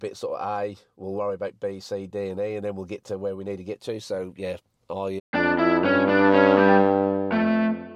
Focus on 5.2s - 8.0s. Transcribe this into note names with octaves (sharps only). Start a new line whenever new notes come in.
F2 D4
E4
G2 C#4
D4
C#4
G3
F2 A3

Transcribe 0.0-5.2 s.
bit sort of A. We'll worry about B, C, D, and E, and then we'll get to where we need to get to. So yeah, I